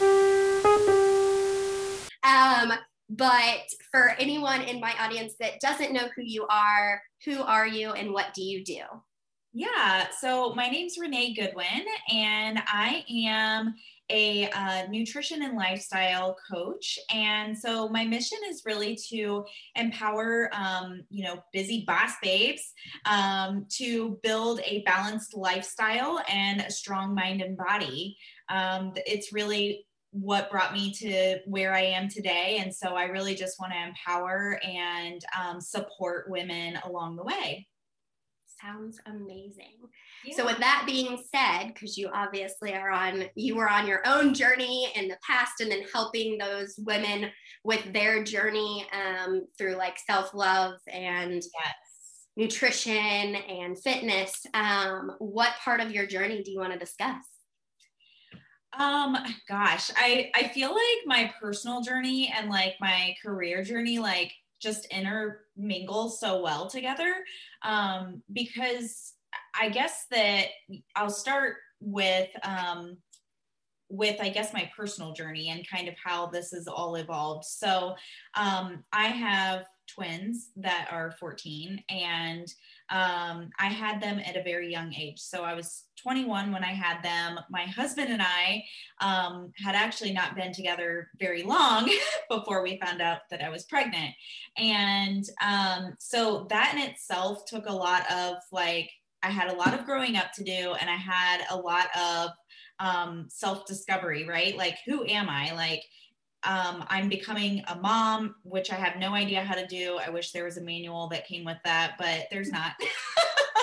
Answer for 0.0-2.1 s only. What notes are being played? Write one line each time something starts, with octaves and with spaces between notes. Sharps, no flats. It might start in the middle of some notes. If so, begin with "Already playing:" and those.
Already playing: G4
G#4
G#4
G4